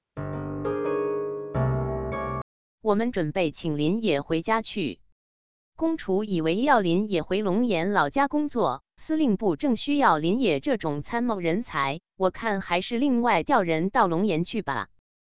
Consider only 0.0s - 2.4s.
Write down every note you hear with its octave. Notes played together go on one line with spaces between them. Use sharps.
G1
A#3 B3
G#4 A#4 C5 D6 D#6
D#4 B4 C#5 D#7
C2 C3 F#3 G3 A3 A#3
C2 C#5 D6 C#7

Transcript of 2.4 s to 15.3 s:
我们准备请林野回家去。”公储以为要林野回龙岩老家工作，司令部正需要林野这种参谋人才，我看还是另外调人到龙岩去吧。